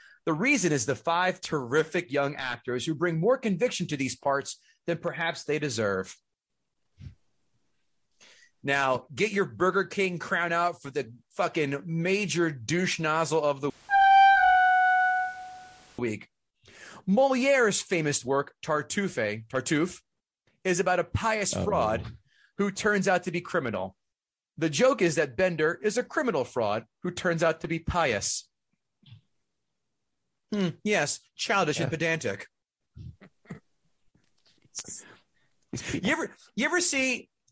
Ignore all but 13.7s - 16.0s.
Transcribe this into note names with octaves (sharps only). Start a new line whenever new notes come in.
G5
F#5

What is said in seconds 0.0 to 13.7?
The reason is the five terrific young actors who bring more conviction to these parts than perhaps they deserve. Now, get your Burger King crown out for the fucking major douche nozzle of the